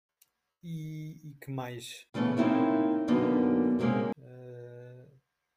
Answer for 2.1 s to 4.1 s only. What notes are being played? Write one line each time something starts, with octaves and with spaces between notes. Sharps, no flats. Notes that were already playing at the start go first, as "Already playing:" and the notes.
C#3 E3 A3 B3 C#4
A#3 C4 D#4 E4 C#5
F#2 B2 D3 A#3 B3 D#4
C3 G3 G#3 A#3 C4 C#4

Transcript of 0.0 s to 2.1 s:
e, e, que mais?